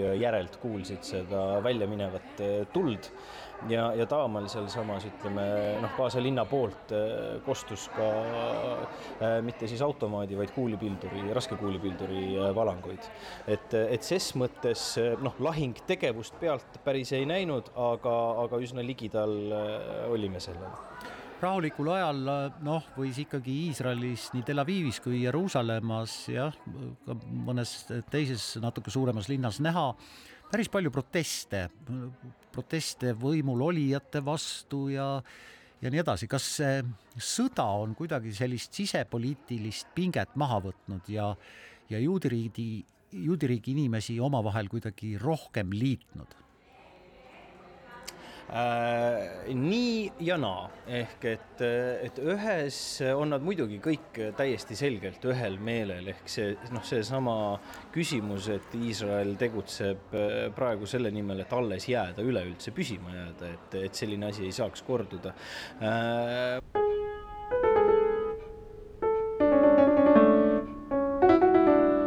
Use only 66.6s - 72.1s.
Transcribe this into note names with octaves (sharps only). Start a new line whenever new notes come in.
G#4
B4
A4
G#4
A4
A4
D4
C#4
D4
C#4
D4
C#4
D4
A3
C#4
F#4
E4
F#4
E4
D4